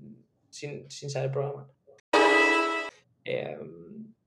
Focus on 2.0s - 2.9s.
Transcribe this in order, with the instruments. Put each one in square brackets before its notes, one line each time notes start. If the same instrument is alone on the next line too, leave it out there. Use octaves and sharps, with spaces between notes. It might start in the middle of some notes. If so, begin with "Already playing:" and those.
[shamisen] D3 G#4 D5 [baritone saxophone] E4